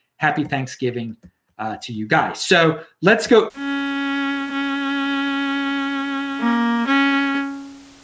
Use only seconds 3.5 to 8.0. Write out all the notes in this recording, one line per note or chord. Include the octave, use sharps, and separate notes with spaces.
C#4
C#4
A#3
C#4